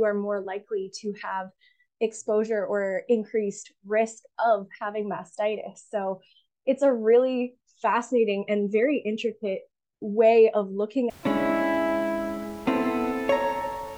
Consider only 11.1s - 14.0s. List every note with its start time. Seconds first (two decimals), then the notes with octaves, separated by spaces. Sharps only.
11.25 G#3 C#4 D4 E4
12.67 B3 C4 E4 A4
13.29 C#5 A#5